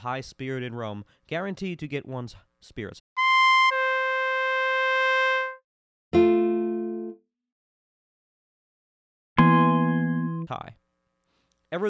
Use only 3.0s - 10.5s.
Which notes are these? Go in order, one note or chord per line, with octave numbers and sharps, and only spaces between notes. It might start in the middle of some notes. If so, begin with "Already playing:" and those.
C6
C5
A3 F4
E3 A#3 B3 G#5 C6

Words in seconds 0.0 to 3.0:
high spirited rum, guaranteed to get one's spirits